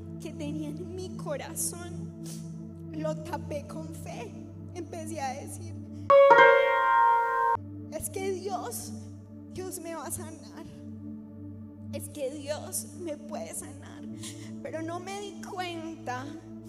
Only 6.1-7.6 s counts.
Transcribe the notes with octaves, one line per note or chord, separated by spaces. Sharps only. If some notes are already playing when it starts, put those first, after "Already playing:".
Already playing: C#5
A#4
C5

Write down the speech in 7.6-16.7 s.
es que Dios, Dios me va a sanar. Es que Dios me puede sanar. Pero no me di cuenta.